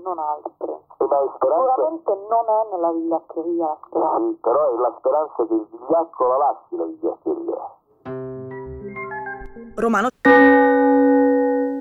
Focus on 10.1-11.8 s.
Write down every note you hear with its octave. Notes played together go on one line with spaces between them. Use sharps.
C#4 B4 A#6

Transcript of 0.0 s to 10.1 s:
non altri. Sicuramente non è nella vigliaccheria la speranza. Sì, però è la speranza che il vigliacco la lasci la vigliaccheria. Romano